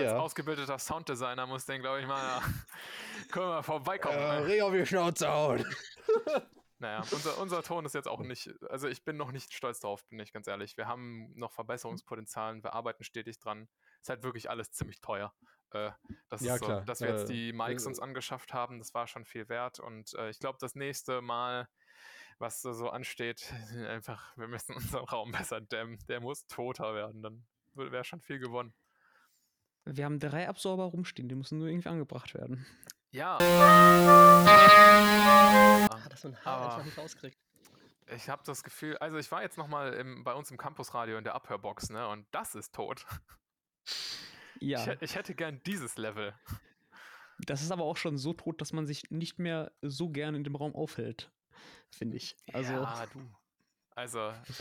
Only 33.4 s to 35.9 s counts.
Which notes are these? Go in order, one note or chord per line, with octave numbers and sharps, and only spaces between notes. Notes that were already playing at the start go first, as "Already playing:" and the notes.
Already playing: F3
D5
D#5
D5
G#3 D#5
G3
G#3
D5
C5